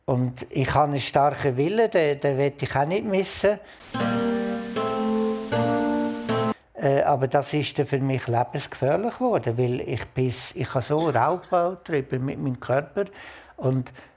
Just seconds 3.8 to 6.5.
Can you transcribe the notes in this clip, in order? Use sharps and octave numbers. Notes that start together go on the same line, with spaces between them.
C4
G3 A#3
A3 C4
A#3 D4
A3 C4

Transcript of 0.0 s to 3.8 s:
und ich habe einen starken Willen, den, den will ich auch nicht missen.